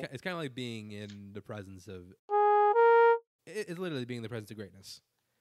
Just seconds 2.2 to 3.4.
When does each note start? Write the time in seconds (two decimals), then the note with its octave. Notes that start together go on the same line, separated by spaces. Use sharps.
2.32 G#4
2.74 A#4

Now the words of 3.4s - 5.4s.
It's literally being in the presence of greatness,